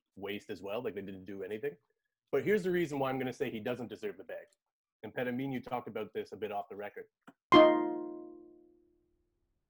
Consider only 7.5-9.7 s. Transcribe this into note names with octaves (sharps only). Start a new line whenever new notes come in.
D#4 F4 C6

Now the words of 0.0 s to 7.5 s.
waste as well, like they didn't do anything. But here's the reason why I'm gonna say he doesn't deserve the bag. And Petamin, you talked about this a bit off the record.